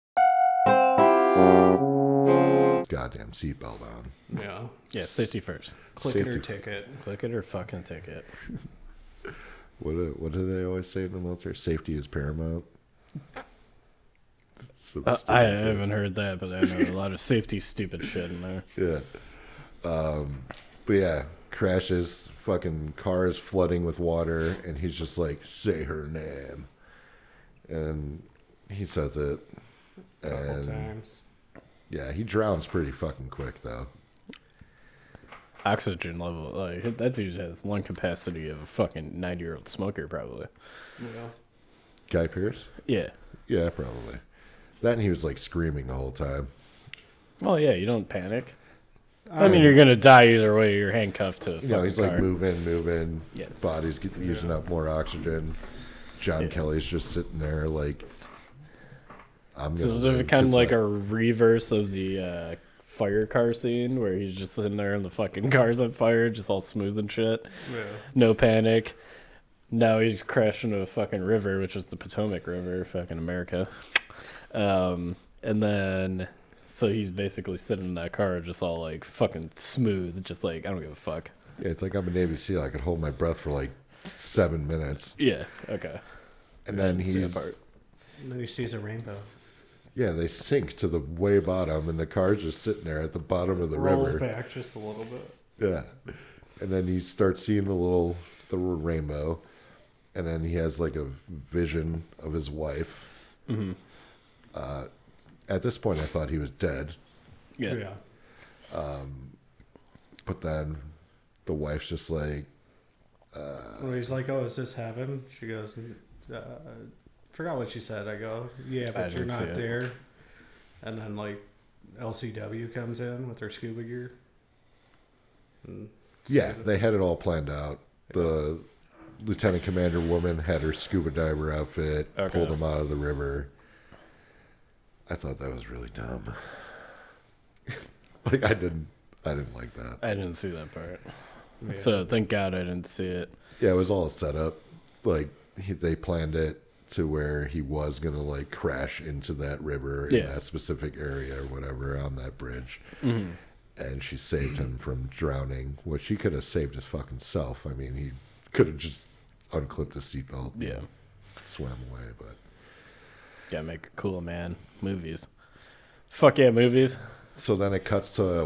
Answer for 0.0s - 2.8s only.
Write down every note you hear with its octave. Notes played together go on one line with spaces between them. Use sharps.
F5 F#5
C4 C5
E4 F4 G4
F#2
C#3
F3 G#3 C4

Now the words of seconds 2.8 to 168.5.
goddamn seatbelt on. Yeah, Yeah, safety first. click it or Safety- ticket. Click it or fucking ticket. What do, what do they always say in the military? Safety is paramount. Some Uh, I stupid haven't heard that, but I know a lot of safety stupid shit in there. Yeah. Um, but yeah, crashes. Fucking car is flooding with water, and he's just like, "Say her name," and he says it. Couple And times. yeah, he drowns pretty fucking quick though. Oxygen level, like that dude has lung capacity of a fucking ninety year old smoker, probably. Yeah. Guy Pearce. Yeah. Yeah, probably. That and he was like screaming the whole time. Well, yeah, you don't panic. I mean, you're gonna die either way. You're handcuffed to. A You know, he's fucking like car. move in, move in. Yeah. Body's get, using up more oxygen. John Yeah. Kelly's just sitting there like, I'm So gonna. it's live," kind of like a reverse of the uh, fire car scene where he's just sitting there and the fucking car's on fire, just all smooth and shit. Yeah. No panic. Now he's crashing into a fucking river, which is the Potomac River, fucking America. Um, and then, so he's basically sitting in that car, just all like fucking smooth, just like I don't give a fuck. Yeah, it's like I'm a Navy SEAL. I could hold my breath for like seven minutes, Yeah. Okay. and then See he's part. And then he sees a rainbow. yeah. They sink to the way bottom, and the car's just sitting there at the bottom of the Rolls river. back just a little bit. Yeah, and then he starts seeing the little the rainbow, and then he has like a vision of his wife. Mm-hmm. Uh, at this point, I thought he was dead, Yeah. Um. But then the wife's just like, When he's like, "Oh, is this heaven?" She goes, uh, "Forgot what she said." I go, "Yeah, I but you're didn't see not it. there." And then like LCW comes in with her scuba gear. And yeah, they had it all planned out. The lieutenant commander woman had her scuba diver outfit, Okay. pulled him out of the river. I thought that was really dumb. like I didn't, I didn't like that. I didn't see that part. Yeah. So thank God I didn't see it. Yeah, it was all set up. Like he, they planned it to where he was gonna like crash into that river in Yeah. that specific area or whatever on that bridge, Mm-hmm. and she saved him from drowning. Which he could have saved his fucking self. I mean, he could have just unclipped his seatbelt, and Yeah. swam away. But Gotta make cool, man. Movies. Fuck yeah, movies. so then it cuts to